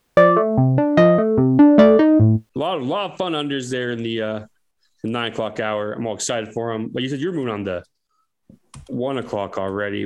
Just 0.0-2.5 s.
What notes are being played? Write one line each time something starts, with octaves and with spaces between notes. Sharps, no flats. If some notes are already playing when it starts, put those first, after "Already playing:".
F3 D5
A3
C3
D4
F3 D#5
A3
C3
D4
A3 D5
D#4
A2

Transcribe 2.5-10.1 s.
A lot, of, a lot of fun unders there in the, uh, the nine o'clock hour. I'm all excited for them. But you said you're moving on the one o'clock already.